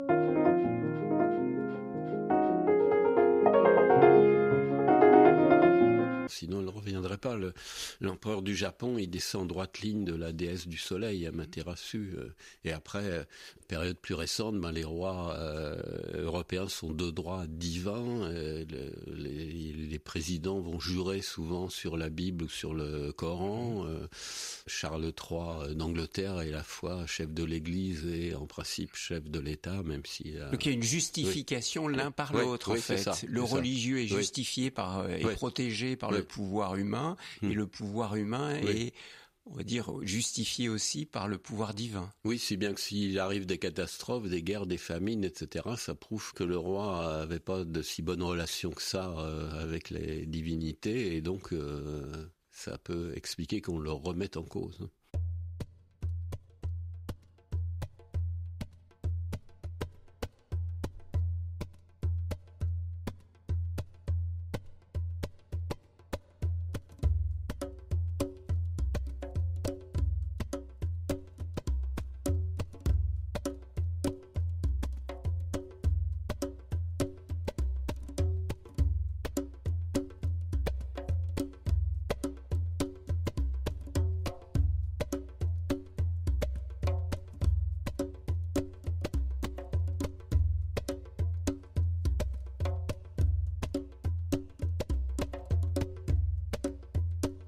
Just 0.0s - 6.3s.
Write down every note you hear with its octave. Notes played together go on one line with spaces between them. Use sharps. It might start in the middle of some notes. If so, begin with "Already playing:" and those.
Already playing: C#4
D#3 F4
C4
D#4
F3 F4
A#2
D#3
G#3
D#4
A#3 F4
C3
G#3
C4
D#3
G#3
C#4 D#4 F#4
F3
C#4 G#4
A#4
C#4
G#4
C4 A#4
F4 G#4
C4
G#3
D#5
A#4 C#5
F3
G#4 C5
C4 G#4 C5
F#4 A#4
C#3
F4 G#4
G#3
G#3
C#3
C#4
G#4
C3 D#4 F#4
F4 G#4
C3
D#4 F#4
D#3 F4
D#4
C#4
F4
F3 F4
A#2
C4